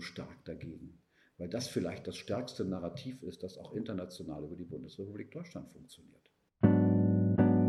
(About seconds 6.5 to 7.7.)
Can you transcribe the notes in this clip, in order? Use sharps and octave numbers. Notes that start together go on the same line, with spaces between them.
G#2 F#3 B3 D4
G#2 F#3 B3 D4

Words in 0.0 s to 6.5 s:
stark dagegen weil das vielleicht das stärkste Narrativ ist, das auch international über die Bundesrepublik Deutschland funktioniert.